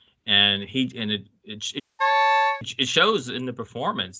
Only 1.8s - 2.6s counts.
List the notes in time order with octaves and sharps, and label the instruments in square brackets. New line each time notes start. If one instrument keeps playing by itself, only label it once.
[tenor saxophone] C#5 [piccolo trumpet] A5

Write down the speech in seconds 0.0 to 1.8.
and he and it, it